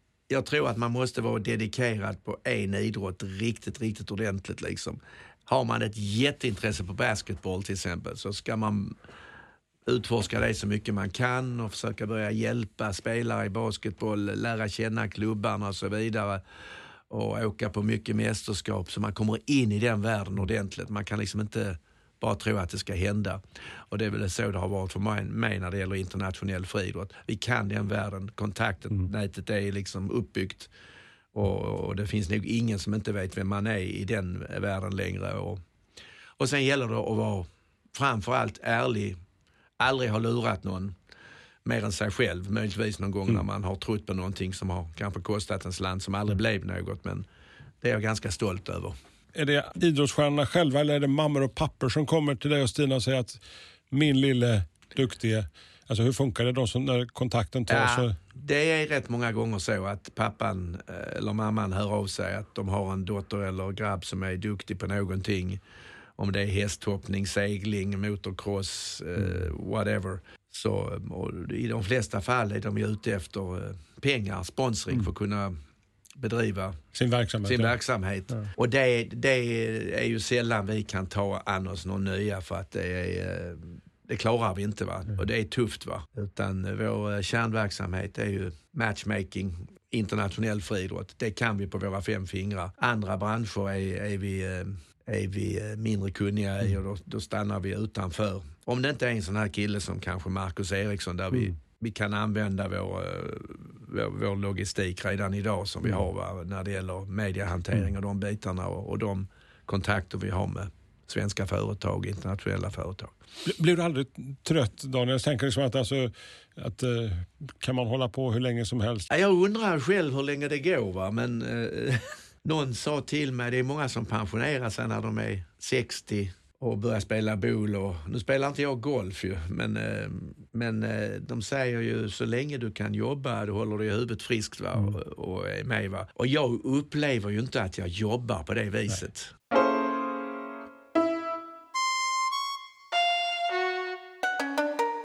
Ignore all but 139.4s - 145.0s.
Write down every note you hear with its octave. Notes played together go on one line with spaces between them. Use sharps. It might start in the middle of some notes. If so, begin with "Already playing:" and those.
A#3 C#4 E4 G#4 A4 C5
E4
C6
C#6
F5
F#4
F#5
C#4
D4
A#4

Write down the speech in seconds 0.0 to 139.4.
jag tror att man måste vara dedikerad på en idrott riktigt, riktigt ordentligt liksom. Har man ett jätteintresse på basketboll till exempel så ska man utforska det så mycket man kan och försöka börja hjälpa spelare i basketboll, lära känna klubbarna och så vidare och åka på mycket mästerskap så man kommer in i den världen ordentligt. Man kan liksom inte bara tro att det ska hända. Och det är väl så det har varit för mig när det gäller internationell friidrott. Vi kan den världen, kontakten, mm. nätet är liksom uppbyggt och, och, det finns nog ingen som inte vet vem man är i den världen längre. Och, och sen gäller det att vara framförallt ärlig aldrig har lurat någon mer än sig själv. Möjligtvis någon gång mm. när man har trott på någonting som har kanske kostat en slant som aldrig blev något. Men det är jag ganska stolt över. Är det idrottsstjärnorna själva eller är det mammor och pappor som kommer till dig och Stina och säger att min lille duktige, alltså hur funkar det då som när kontakten tas? Ja, det är rätt många gånger så att pappan eh, eller mamman hör av sig att de har en dotter eller grabb som är duktig på någonting. Om det är hästhoppning, segling, motocross, eh, whatever. Så i de flesta fall är de ju ute efter eh, pengar, sponsring för att kunna bedriva Sin verksamhet. sin ja. verksamhet. Och det, det är ju sällan vi kan ta an oss någon nya för att det är eh, det klarar vi inte va. Och det är tufft va. Utan vår eh, kärnverksamhet är ju matchmaking, internationell friidrott. Det kan vi på våra fem fingrar. Andra branscher är, är vi är vi eh, mindre kunniga i och då, då stannar vi utanför. Om det inte är en sån här kille som kanske Marcus Eriksson där vi, vi kan använda vår, eh, vår, vår logistik redan idag som vi har va? när det gäller mediehantering och de bitarna och, och de kontakter vi har med svenska företag och internationella företag. Bl- Blir du aldrig trött Daniel? Jag tänker liksom att, alltså, att eh, kan man hålla på hur länge som helst? Ja, Jag undrar själv hur länge det går va? men någon sa till mig, det är många som pensionerar sig när de är 60 och börjar spela boule. Och, nu spelar inte jag golf ju, men, eh, men eh, de säger ju så länge du kan jobba, du håller dig i huvudet friskt va? Och, och är med. Va? Och jag upplever ju inte att jag jobbar på det viset.